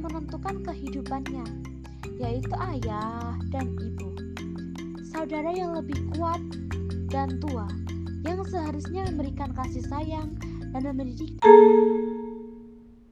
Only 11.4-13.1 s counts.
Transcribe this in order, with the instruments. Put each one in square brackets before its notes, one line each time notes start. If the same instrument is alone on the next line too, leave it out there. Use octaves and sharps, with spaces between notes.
[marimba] A#3 G#4 A4 A5 A#5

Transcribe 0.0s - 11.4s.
menentukan kehidupannya, yaitu ayah dan ibu, saudara yang lebih kuat dan tua, yang seharusnya memberikan kasih sayang dan mendidik